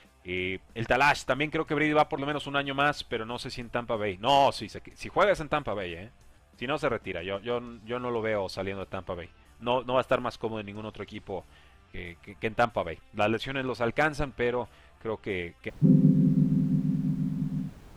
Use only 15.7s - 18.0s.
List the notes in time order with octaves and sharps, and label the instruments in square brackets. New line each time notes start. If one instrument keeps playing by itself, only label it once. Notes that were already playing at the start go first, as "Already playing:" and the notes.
[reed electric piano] D3 D#3 F3 G3 B3 C4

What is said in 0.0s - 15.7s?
Eh, el Talash, también creo que Brady va por lo menos un año más, pero no sé si en Tampa Bay. No, sí, si juegas en Tampa Bay, eh. Si no se retira, yo, yo, yo no lo veo saliendo de Tampa Bay. No, no va a estar más cómodo en ningún otro equipo que, en Tampa Bay. Las lesiones los alcanzan, pero creo que,